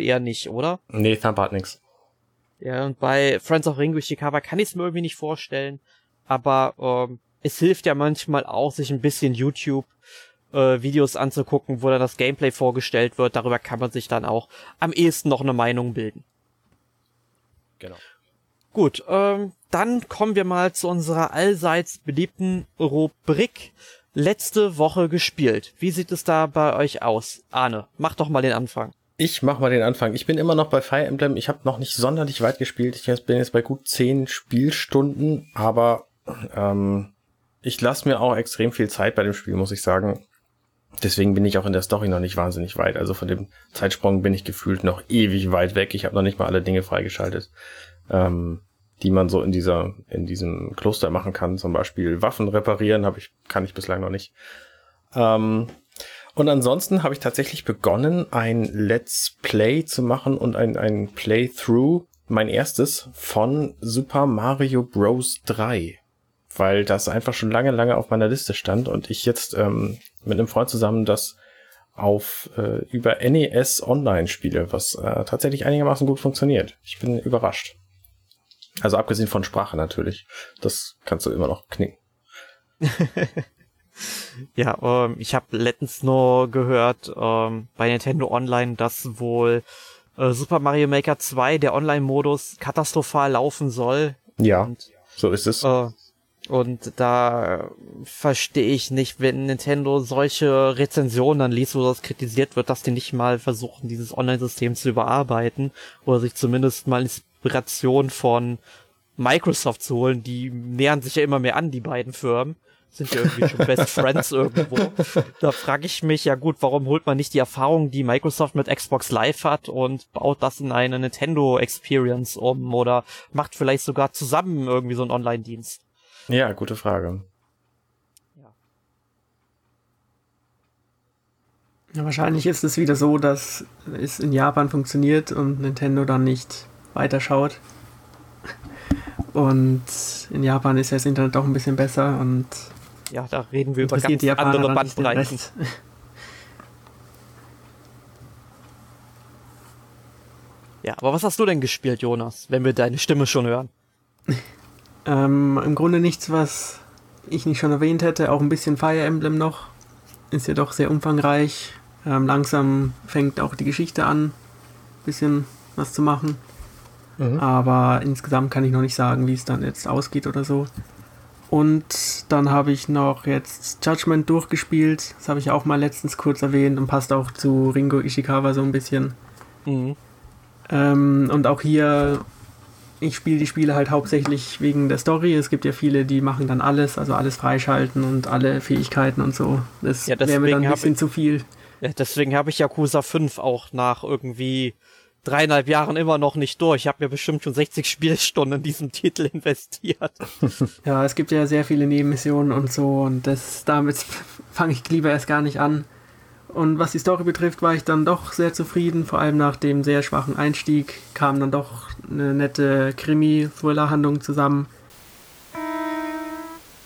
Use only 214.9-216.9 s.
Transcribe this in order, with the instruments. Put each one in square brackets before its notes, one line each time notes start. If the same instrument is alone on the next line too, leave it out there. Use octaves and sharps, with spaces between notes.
[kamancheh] D#4 [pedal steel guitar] E4